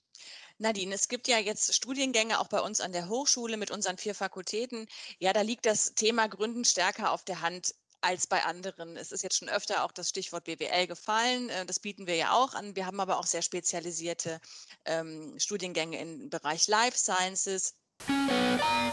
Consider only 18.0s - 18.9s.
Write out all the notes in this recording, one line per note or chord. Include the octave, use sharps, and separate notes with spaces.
C#4
B3 C#5
D5 A#5